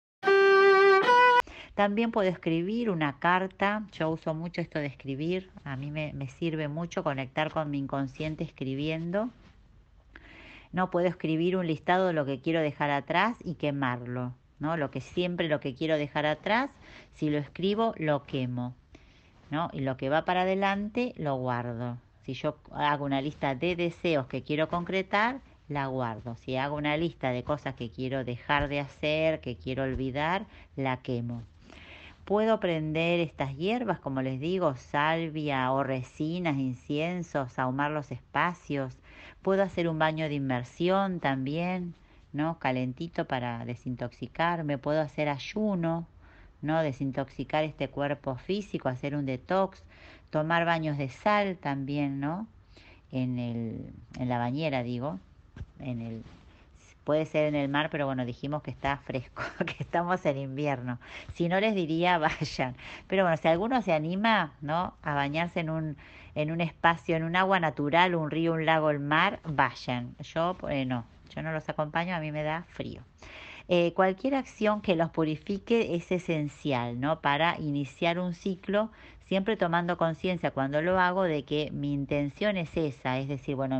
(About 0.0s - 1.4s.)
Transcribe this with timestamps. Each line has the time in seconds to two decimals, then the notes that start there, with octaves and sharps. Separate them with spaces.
0.24 G4
1.04 B4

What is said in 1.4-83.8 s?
También puedo escribir una carta, yo uso mucho esto de escribir, a mí me, sirve mucho conectar con mi inconsciente escribiendo. No puedo escribir un listado de lo que quiero dejar atrás y quemarlo. ¿no? Lo que siempre, lo que quiero dejar atrás, si lo escribo, lo quemo, ¿no? Y lo que va para adelante, lo guardo. Si yo hago una lista de deseos que quiero concretar, la guardo. Si hago una lista de cosas que quiero dejar de hacer, que quiero olvidar, la quemo. Puedo prender estas hierbas, como les digo, salvia o resinas, inciensos, ahumar los espacios. Puedo hacer un baño de inmersión también. ¿no? Calentito para desintoxicar, me puedo hacer ayuno, ¿no? Desintoxicar este cuerpo físico, hacer un detox, tomar baños de sal también, ¿no? En, el, en la bañera, digo, en el, puede ser en el mar, pero bueno, dijimos que está fresco, que estamos en invierno. Si no les diría, vayan. Pero bueno, si alguno se anima, ¿no? A bañarse en un, en un espacio, en un agua natural, un río, un lago, el mar, vayan. Yo, eh, no, yo no los acompaño, a mí me da frío. Eh, cualquier acción que los purifique es esencial, ¿no? Para iniciar un ciclo, siempre tomando conciencia cuando lo hago de que mi intención es esa, es decir, bueno,